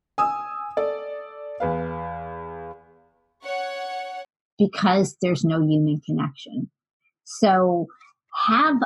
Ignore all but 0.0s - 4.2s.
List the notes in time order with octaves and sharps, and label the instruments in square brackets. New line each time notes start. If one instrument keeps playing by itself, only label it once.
[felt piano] G#5 D#6 E6
A4 D5
E2 B4 F5
[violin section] C#5 F#5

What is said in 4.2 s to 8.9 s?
because there's no human connection. So, have